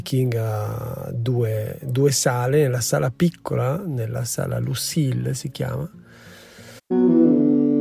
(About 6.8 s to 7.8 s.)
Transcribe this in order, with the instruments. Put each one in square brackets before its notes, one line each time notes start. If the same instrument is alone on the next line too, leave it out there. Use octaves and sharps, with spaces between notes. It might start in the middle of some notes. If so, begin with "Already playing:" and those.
[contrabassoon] F#3 [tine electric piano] B3
[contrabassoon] E3
D3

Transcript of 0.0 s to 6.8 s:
King ha due, due sale, nella sala piccola, nella sala Lucille si chiama,